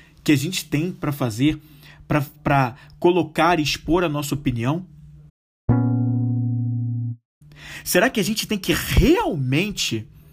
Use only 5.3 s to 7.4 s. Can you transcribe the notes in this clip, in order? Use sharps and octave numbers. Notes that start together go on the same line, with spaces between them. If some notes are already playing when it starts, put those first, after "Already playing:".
A#2 B3 C#4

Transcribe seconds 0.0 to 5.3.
que a gente tem para fazer, para colocar e expor a nossa opinião?